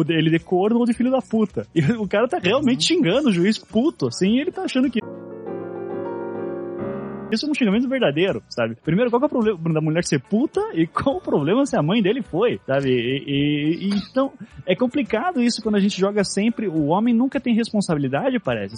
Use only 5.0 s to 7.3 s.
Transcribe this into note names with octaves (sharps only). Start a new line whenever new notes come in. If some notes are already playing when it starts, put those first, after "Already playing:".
A2 F3 C#4 A#4
A#4
A4
A2 F3 C#4 G4
F4
G4
A2 F3 C#4 G4
A#4
G4
A2 F3 C#4 G4
C#2 C#3 G3 A#3 C#4